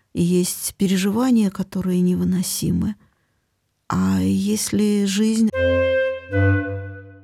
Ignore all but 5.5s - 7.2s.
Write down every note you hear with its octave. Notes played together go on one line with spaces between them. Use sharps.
F2 C5
G2 B4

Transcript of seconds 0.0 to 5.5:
и есть переживания, которые невыносимы. А если жизнь,